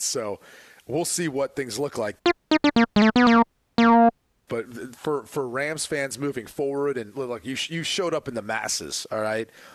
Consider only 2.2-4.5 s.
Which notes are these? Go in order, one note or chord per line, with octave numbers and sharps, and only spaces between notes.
F4
D#4
D4
A#3
G#3
A3
B3
A#3
A#3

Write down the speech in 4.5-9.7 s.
But for for Rams fans moving forward, and look, you you showed up in the masses, all right.